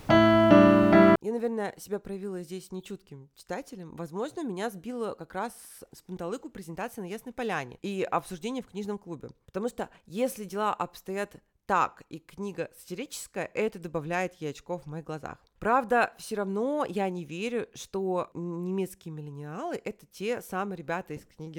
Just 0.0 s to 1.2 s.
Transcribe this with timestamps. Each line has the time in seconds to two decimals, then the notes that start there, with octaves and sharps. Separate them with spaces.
0.09 A2 E4
0.50 G3 D4
0.92 G3 E4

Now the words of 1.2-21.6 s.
Я, наверное, себя проявила здесь нечутким читателем. Возможно, меня сбила как раз с панталыку презентация на Ясной Поляне и обсуждение в книжном клубе. Потому что если дела обстоят так и книга сатирическая, это добавляет ей очков в моих глазах. Правда, все равно я не верю, что немецкие миллениалы— это те самые ребята из книги